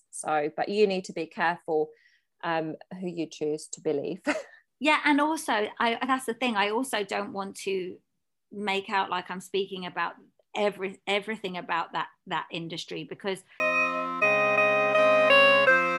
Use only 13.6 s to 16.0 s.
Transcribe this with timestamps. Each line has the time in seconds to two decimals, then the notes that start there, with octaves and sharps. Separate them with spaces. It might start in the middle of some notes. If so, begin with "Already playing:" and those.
Already playing: F3 C4 D#5
14.21 C#3 G#3 C4 D#5
14.57 D#5
14.93 C#3 G#3 C4 D#5
15.30 C#5
15.67 F3 C4 C5